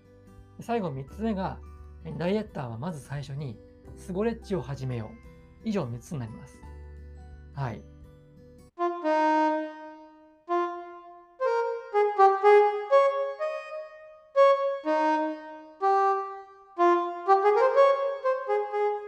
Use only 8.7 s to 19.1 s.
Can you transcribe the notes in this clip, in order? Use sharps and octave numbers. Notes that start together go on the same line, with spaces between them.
F4
D#4
F4
C5
A#4
G#4
G4
G#4
C#5
D#5
C#5
D#4
G4
F4
G4
G#4
A#4
C5
C#5
C5
G#4
G#4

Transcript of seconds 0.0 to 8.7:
最後三つ目が、ダイエッターはまず最初にスゴレッチを始めよう。以上3つになります。はい。